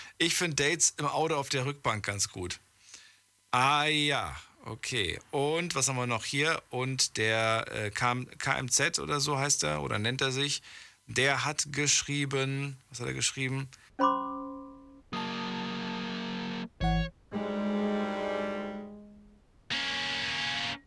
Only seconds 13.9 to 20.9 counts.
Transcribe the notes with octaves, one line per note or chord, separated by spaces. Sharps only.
C#4 C5 B5 C6 D6
F#3 A#3 A5 D#6
G#1 E3 C#5 F#5
D2 G#2 G3 G#3
A#3 C#4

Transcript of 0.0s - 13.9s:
ich finde Dates im Auto auf der Rückbank ganz gut. Ah ja, okay. Und was haben wir noch hier? Und der äh, KM, KMZ oder so heißt er oder nennt er sich, der hat geschrieben, was hat er geschrieben?